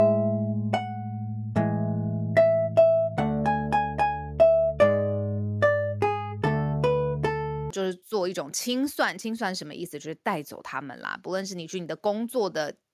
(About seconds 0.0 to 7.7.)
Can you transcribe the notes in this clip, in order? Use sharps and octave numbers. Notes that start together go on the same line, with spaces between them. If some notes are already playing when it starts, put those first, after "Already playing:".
Already playing: A2 G#3 E5
F#5
A2 E3 G#3
E5
E5
D2 D3 A3 F#5
G#5
G#5
G#5
E5
G#2 G#3 D5
D5
G#4
D2 D3 A3 A4
B4
A4